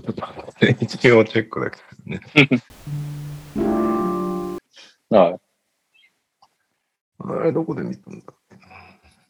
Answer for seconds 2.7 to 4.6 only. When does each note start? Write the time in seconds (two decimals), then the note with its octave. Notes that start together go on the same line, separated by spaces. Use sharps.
2.87 D3
3.56 G#3 A3 D4 E4 F4 G4
4.00 F#3